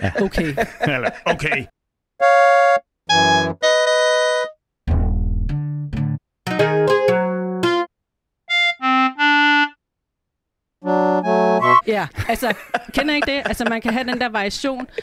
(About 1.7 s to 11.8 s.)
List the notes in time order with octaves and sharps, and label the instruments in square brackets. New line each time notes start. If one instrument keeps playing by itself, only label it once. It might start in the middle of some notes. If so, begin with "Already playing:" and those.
[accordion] C#5 F5
[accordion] F#2 E3 [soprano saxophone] G#5
[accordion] B4 [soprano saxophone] D#5
[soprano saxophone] D#5
[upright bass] D#1 G2
D3
A2 D3
[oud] F#3 D#4
D#3 G#4 D#5
G#4 C5
F#3
F4
[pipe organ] F5
C4
D4
[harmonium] F#3 D4
F#3 A3 G#5
[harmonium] B2 [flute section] E5 C6 C#6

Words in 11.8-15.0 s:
Ja, altså, kender I ikke det? Altså, man kan have den der variation,